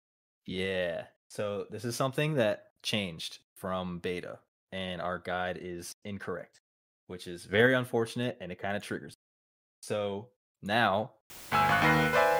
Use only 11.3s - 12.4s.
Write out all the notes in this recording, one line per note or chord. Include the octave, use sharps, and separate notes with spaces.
G1 D2 G#5 E6
G#1 F5 C#6 F#6
D#2 D#3 B4 A#6 C7
B4 C5 D5 E5 G#5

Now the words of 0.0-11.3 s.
Yeah. So this is something that changed from beta, and our guide is incorrect, which is very unfortunate and it kind of triggers. So now